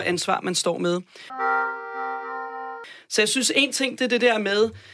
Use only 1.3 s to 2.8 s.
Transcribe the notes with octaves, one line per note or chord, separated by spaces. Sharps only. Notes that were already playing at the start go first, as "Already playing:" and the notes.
Already playing: C4
G4 A#4
G4
C4
C4
C4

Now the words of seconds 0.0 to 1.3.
ansvar, man står med.